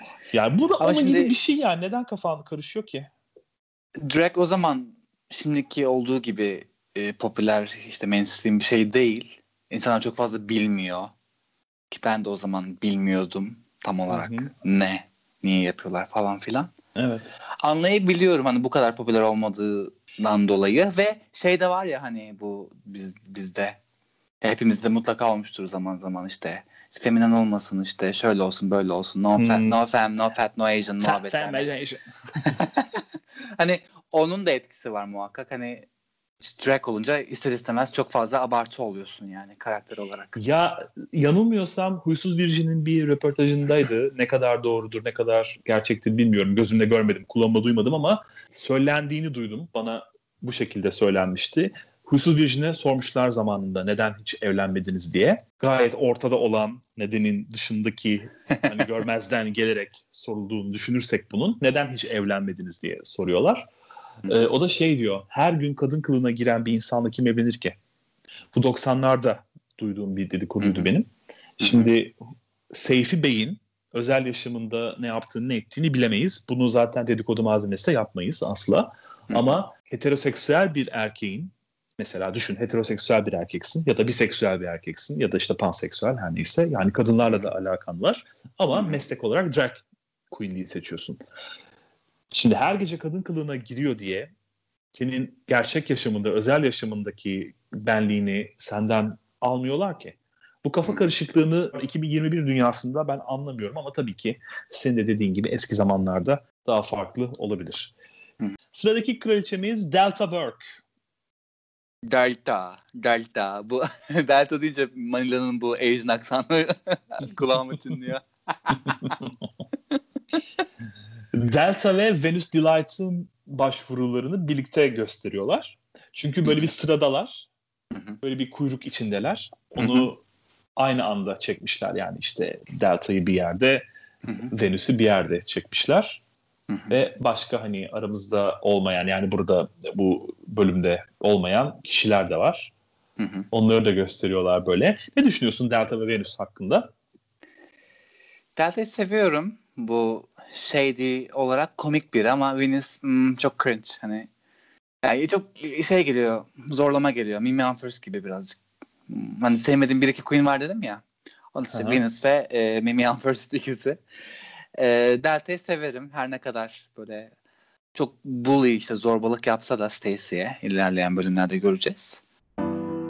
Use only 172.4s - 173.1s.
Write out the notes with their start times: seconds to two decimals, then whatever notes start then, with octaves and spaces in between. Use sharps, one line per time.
172.58 G2 E3 B3 D4
172.88 E3